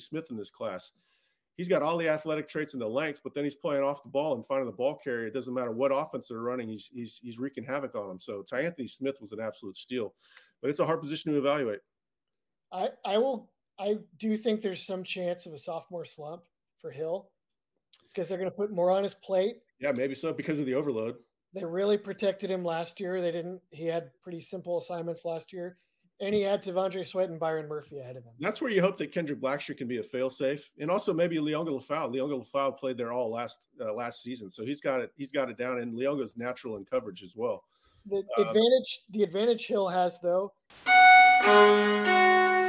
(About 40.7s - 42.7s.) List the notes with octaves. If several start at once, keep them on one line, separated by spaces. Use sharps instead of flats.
F#5
G#3
F#4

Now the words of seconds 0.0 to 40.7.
Smith in this class. He's got all the athletic traits and the length, but then he's playing off the ball and finding the ball carrier. It doesn't matter what offense they're running; he's he's he's wreaking havoc on them. So Ty Anthony Smith was an absolute steal, but it's a hard position to evaluate. I I will I do think there's some chance of a sophomore slump for Hill because they're going to put more on his plate. Yeah, maybe so because of the overload. They really protected him last year. They didn't. He had pretty simple assignments last year, and he had T'Vondre Sweat and Byron Murphy ahead of him. That's where you hope that Kendrick Blackshear can be a failsafe, and also maybe Liona Lefau. Liona Lefau played there all last uh, last season, so he's got it. He's got it down, and Liona's natural in coverage as well. The um, advantage, the advantage Hill has though,